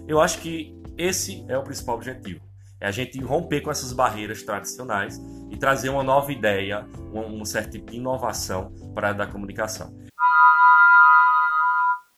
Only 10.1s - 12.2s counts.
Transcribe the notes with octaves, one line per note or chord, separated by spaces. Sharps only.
B5 D#6 F6